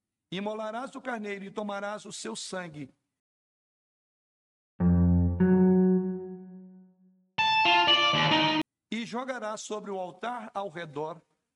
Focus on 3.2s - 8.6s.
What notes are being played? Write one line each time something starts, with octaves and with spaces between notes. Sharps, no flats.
F2
F#3
A5
F4
D5
D#2
D#4